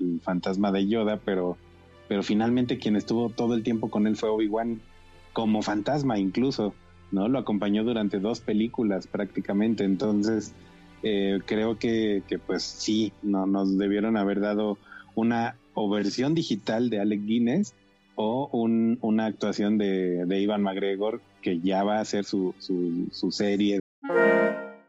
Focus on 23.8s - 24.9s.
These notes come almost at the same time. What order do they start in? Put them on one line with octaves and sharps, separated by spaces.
C#4 F3 A#4 A3 G#3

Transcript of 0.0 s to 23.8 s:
fantasma de Yoda, pero, pero finalmente quien estuvo todo el tiempo con él fue Obi-Wan como fantasma incluso, ¿no? Lo acompañó durante dos películas prácticamente, entonces eh, creo que, pues sí, no, nos debieron haber dado una o versión digital de Alec Guinness o una actuación de, de Ivan McGregor que ya va a ser su, su, serie